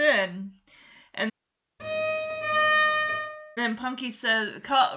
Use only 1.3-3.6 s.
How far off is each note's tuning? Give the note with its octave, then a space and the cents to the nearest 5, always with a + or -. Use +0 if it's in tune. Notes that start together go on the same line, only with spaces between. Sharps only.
D#5 +10
D#5 -30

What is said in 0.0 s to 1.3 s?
in?" And